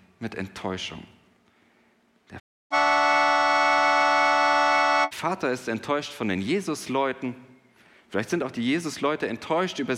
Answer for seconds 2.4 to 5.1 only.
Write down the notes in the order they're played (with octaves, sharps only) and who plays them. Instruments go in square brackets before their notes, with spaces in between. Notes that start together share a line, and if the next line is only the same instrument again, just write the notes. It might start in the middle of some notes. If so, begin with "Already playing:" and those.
[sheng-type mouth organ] D4 E5 F#5 C#6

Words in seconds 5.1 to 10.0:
Vater ist enttäuscht von den Jesusleuten. Vielleicht sind auch die Jesusleute enttäuscht über